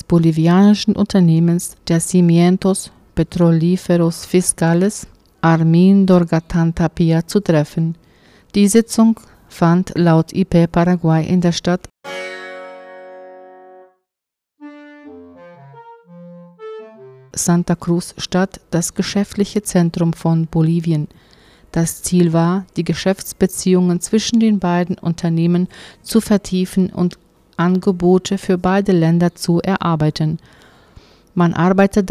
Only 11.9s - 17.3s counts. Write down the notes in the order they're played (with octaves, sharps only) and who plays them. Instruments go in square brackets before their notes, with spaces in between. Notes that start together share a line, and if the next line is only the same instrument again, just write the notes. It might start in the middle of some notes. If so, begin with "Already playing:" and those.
[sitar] F#3 A#3 C#4
[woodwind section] D4
F2
F3
C#3
A#4
F3
A4
A3
C3